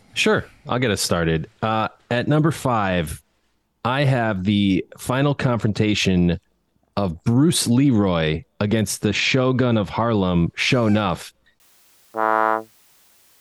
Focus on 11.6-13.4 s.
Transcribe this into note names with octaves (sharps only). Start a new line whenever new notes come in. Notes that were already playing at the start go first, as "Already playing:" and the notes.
A2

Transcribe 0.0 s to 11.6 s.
Sure, I'll get us started. Uh, at number five, I have the final confrontation of Bruce Leroy against the Shogun of Harlem, Shonuff,